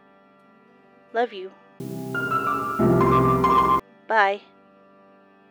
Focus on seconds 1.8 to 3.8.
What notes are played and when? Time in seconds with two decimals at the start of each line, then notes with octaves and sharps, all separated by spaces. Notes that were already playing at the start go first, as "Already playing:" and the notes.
Already playing: C3 E3 G3
2.14 F6
2.31 E6
2.47 D6
2.79 C2 C3 F3 B3
3.01 C6
3.11 D6
3.44 C6
3.51 D6
3.58 C6